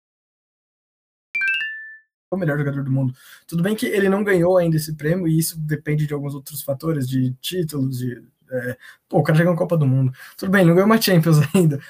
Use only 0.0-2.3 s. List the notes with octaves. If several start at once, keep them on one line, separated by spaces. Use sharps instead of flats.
D7
G6
E7
F7
A6